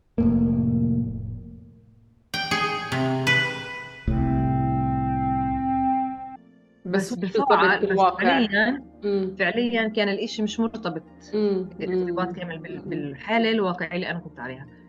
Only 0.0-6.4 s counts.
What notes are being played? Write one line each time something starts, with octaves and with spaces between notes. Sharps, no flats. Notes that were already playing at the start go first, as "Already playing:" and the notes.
F1 A2 A#3
G5
G#4
C3
B4
C2 A2 C4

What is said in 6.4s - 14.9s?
بس, بس بالفعل الواقع مم. فعليا كان الإشي مش مرتبط. ارتباط كامل بال- بالحالة الواقعية اللي أنا كنت عليها.